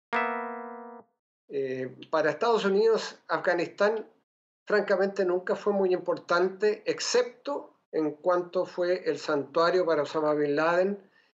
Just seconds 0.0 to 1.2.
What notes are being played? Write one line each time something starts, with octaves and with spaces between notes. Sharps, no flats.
A#3 B3 E5